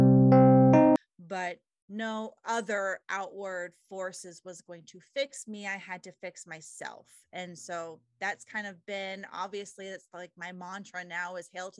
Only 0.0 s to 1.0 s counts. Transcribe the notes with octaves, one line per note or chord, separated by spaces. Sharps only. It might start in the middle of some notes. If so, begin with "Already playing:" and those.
Already playing: C3 G3 C4
C4
D#4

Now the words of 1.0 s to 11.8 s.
But no other outward forces was going to fix me. I had to fix myself. And so that's kind of been obviously, it's like my mantra now is hail to